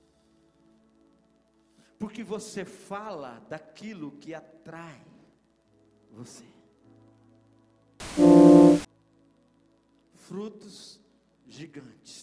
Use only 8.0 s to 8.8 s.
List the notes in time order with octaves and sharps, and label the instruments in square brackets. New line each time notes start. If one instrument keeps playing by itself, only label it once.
[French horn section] E3 F3 D4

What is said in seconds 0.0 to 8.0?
Porque você fala daquilo que atrai você.